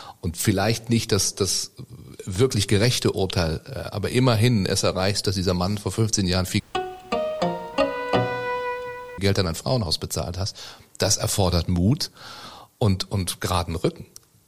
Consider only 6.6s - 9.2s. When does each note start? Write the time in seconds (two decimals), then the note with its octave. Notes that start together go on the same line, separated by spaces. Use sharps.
6.75 F#4
7.12 A#3 D#5
7.42 F3 A#4
7.78 C#4 B4 D#5
8.13 F#2 B2